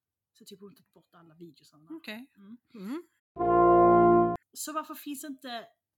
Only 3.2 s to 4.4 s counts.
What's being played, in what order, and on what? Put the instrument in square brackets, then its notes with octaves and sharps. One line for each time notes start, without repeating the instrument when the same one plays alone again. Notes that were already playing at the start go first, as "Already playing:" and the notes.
[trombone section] A#1 F4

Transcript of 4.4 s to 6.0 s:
Så varför finns inte